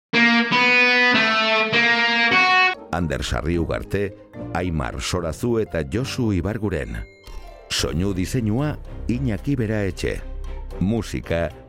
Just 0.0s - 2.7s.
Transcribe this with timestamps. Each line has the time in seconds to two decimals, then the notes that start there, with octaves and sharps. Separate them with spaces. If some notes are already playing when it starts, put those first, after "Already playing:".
0.14 A#3
0.52 B3
1.14 A3
1.73 A#3
2.32 F#4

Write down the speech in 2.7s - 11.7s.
Ander Sarri Ugarte, Aimar Sorazu eta Josu Ibarguren. Soinu diseinua Iñaki Bera Etxe. Musika